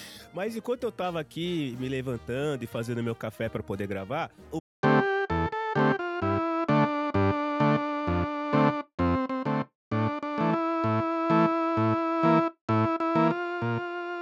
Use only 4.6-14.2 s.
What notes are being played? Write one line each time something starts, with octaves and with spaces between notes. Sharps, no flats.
D3 A3 C4 G4
E2 A4
A4
D3 A3 C4 G4
F4
G2 E4
D3 A3 D4
G2 D4
D3 A3
F2
D3 A3 C4
F2 C4
C4
D3 A3 C4
A2 D4
D4
E3 A3
E4
A2
E3 A3
A2
E3 A#3
A2 E4
E4
E3 A#3
F4
A#2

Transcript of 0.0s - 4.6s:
Mas enquanto eu tava aqui me levantando e fazendo meu café para poder gravar, o